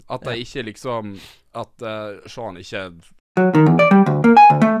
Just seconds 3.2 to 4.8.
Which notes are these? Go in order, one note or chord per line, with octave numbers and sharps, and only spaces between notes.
F#3
D#3
E2
D5
G3
D2
A#3
G#5
D2
A3